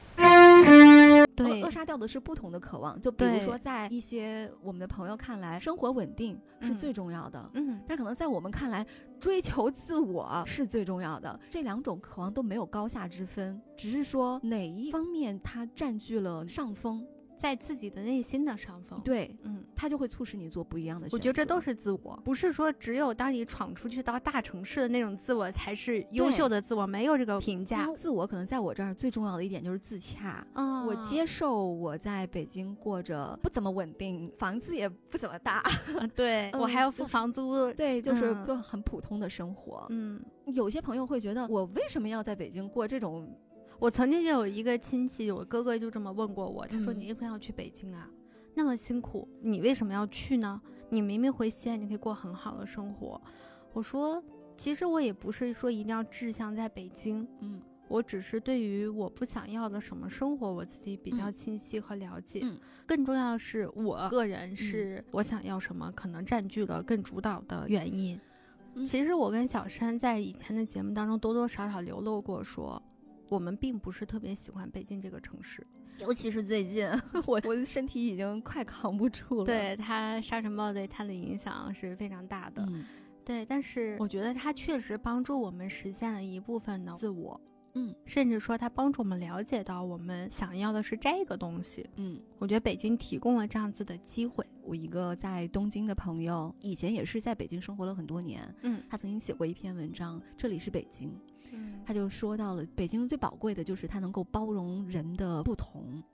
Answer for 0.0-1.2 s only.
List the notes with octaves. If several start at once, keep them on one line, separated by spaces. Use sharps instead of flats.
F4
D4